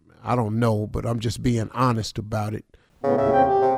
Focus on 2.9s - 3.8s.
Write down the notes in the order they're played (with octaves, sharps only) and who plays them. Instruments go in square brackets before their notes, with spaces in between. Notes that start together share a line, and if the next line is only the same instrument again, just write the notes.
[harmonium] A2 B3 [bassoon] C#3
[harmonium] D#2 A2 E5 [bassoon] C#3
[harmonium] F2 C4 G5
G4
[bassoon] C3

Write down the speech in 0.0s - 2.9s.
I don't know, but I'm just being honest about it.